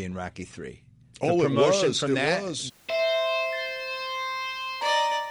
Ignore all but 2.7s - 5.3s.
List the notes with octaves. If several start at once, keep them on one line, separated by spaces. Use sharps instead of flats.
C5 E5
A6
D5 D#5 A#5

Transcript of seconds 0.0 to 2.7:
in Rocky Three. The Oh, it promotion was, from it that, was.